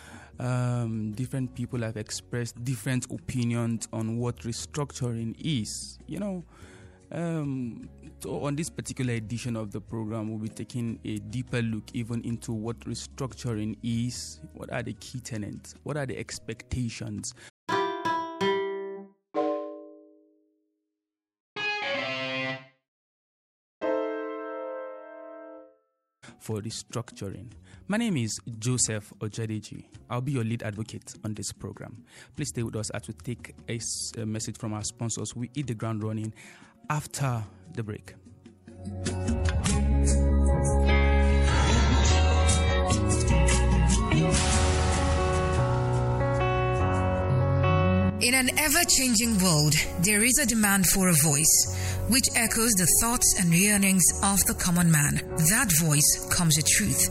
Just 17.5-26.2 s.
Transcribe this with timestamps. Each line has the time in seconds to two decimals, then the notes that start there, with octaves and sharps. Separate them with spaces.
17.69 E4 F4 G4
18.05 E4
18.41 G3
19.34 D#4 G#4 A#4 D5 F#5 C6
21.57 G#4
21.83 C#5 G5
21.95 C4 E5
23.81 D#4 A4 C5 E5